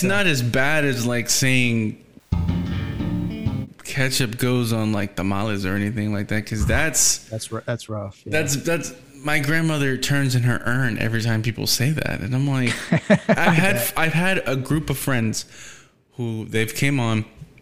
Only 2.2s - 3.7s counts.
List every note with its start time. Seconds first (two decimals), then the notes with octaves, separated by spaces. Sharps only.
2.32 E2
2.48 A1 F2 F3 C4
2.69 C#2 F#2 A2 D3
2.99 D1 A2 F3 D4
3.30 A3
3.45 G2 C3